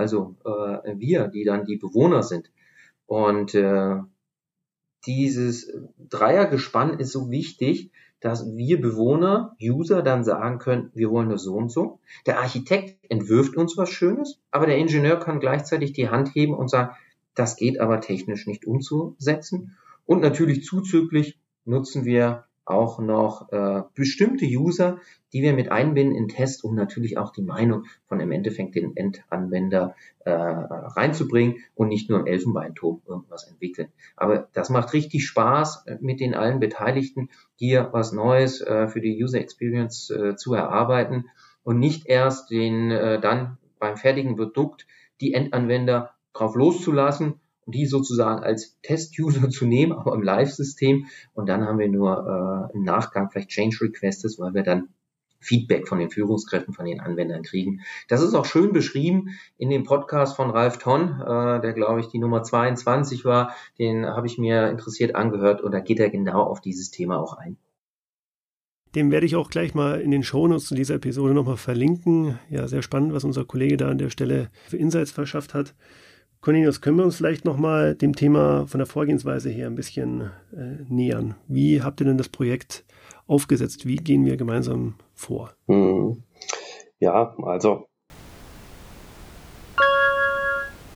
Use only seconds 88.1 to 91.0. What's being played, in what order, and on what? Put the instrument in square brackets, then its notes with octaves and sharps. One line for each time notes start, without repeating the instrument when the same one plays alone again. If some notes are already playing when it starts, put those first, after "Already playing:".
[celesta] C#5 C#6 [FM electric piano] F6 G#6